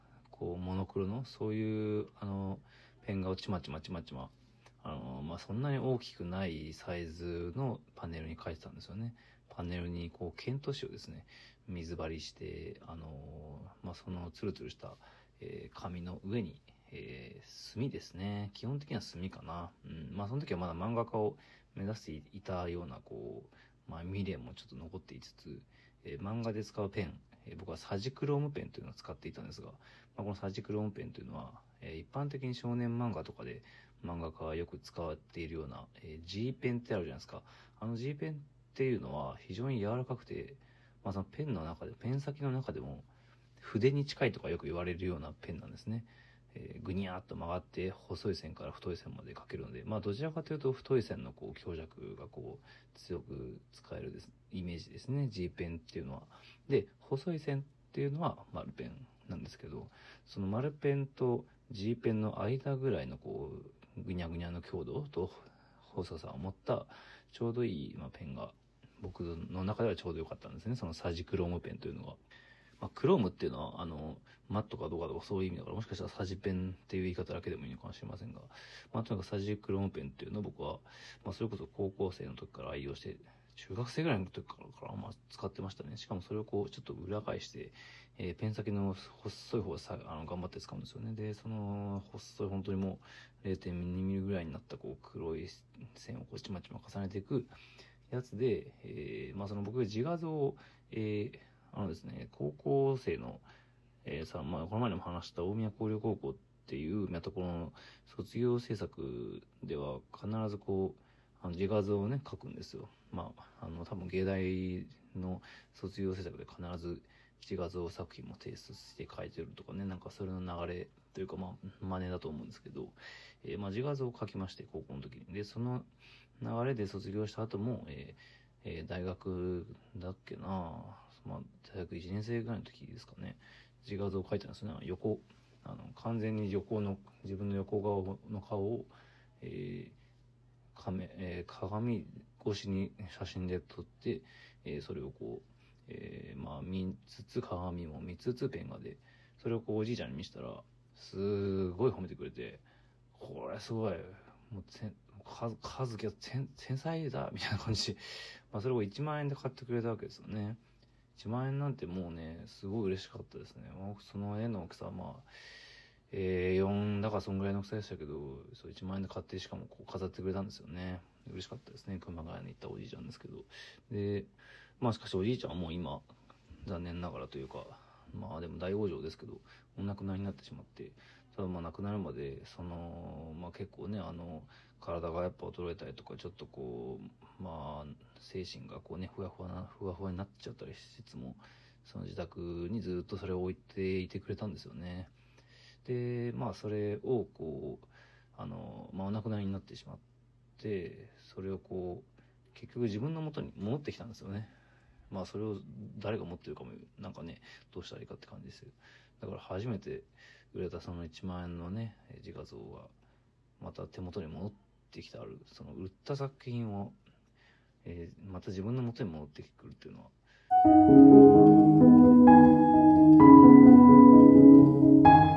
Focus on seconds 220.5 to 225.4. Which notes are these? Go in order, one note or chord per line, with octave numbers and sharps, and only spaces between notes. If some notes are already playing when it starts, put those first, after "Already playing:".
Already playing: F#5
D#4
C#3
G#3
D#3
D#3
B3
B3
D#3 G#5
D#3
D#4
D#3
C#3 B5
B3
B3
C#3
D#4
C#3
C#3
D#4
D#3 G#5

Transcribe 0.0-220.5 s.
こう、モノクロの、そういう、あの、ペン画をちまちまちまちま、あの、まあ、そんなに大きくないサイズのパネルに書いてたんですよね。パネルに、こう、剣都紙をですね、水張りして、あの、まあ、そのツルツルした、えー、紙の上に、えー、墨ですね。基本的には墨かな。うん。まあその時はまだ漫画家を目指していたような、こう、まあ未練もちょっと残っていつつ、えー、漫画で使うペン、えー、僕はサジクロームペンというのを使っていたんですが、まあ、このサジクロームペンというのは、えー、一般的に少年漫画とかで 漫画家がよく使っているような、えー、G ペンってあるじゃないですか。あの G ペンっ ていうのは非常に柔らかくて、まあそのペンの中で、ペン先の中でも筆に近いとかよく言われるようなペンなんですね。えー、ぐにゃーっと曲がって細い線から太い線まで書けるので、まあどちらかというと太い線のこう強弱がこう強く使えるですイメージですね。G ペンっていうのは。で、細い線っていうのは丸ペンなんですけど、その丸ペンと G ペンの間ぐらいのこ う、ぐにゃぐにゃの強度と細さを持ったちょうどいい、まあ、ペンが僕の中ではちょうど良かったんですね。そのサジクロームペンというのが。まあ、クロームっていうのは、あの、マットかどうかとかそういう意味だから、もしかしたらサジペンっていう言い方だけでもいいのかもしれませんが、まあ、とにかくサジクロームペンっていうのを僕は、まあ、それこそ高校生の時から愛用して、中学生ぐらいの時から、まあ、使ってましたね。しかもそれをこう、ちょっと裏返して、えー、ペン先の細い方をさ、あの、頑張って使うんですよね。で、その、細い本当にも う、0.2ミリぐらいになったこう、黒い 線をこう、ちまちま重ねていくやつで、えー、まあ、その僕が自画像を、えー、あのですね、高校生の、えー、さ、まあ、この前にも話した大宮工業高校っていうまたこの卒業制作では必ずこう、あの自画像をね、描くんですよ。まあ、あの、多分芸大の卒業制作で必ず自画像作品も提出して書いてるとかね、なんかそれの流れというかまあ、真似だと思うんですけど、えー、まあ自画像を描きまして、高校の時に。で、その流れで卒業した後も、えーえー、大学だっけなまあ、大学1年生ぐらいの時ですかね。自画像を描いたんですね。横、あの、完全に横の、自分の横顔の顔を、えー、カメ、えー、鏡越しに写真で撮って、えー、それをこう、えー、まあ、見つつ、鏡も見つつ、ペン画で、それをこう、おじいちゃんに見せたら、すごい褒めてくれて、これすごい、もう、せ数、数け繊細だ、みたいな感じ、まあ、それを1万円で買ってくれたわけですよね。1万円なんてもうね、すごい嬉しかったですね。その絵の大きさはまあ、えー、4だからそんぐらいの大きさでしたけど、そう1万円で買ってしかもこう飾ってくれたんですよね。嬉しかったですね。熊谷に行ったおじいちゃんですけど。で、まあしかしおじいちゃんはもう今、残念ながらというか、まあでも大往生ですけど、お亡くなりになってしまって、ただまあ亡くなるまで、その、まあ結構ね、あの、体がやっぱ衰えたりとか、ちょっとこう、まあ、精神がこうね、ふわふわな、ふわふわになっちゃったりしつつも、その自宅にずっとそれを置いていてくれたんですよね。で、まあそれをこう、あの、まあお亡くなりになってしまって、それをこう、結局自分の元に戻ってきたんですよね。まあそれを誰が持ってるかも、なんかね、どうしたらいいかって感じですよ。だから初めて 売れたその1万円のね、自画像が、また手元に戻ってきてある、その売った作品を、えー、また自分の元に戻ってくるっていうのは、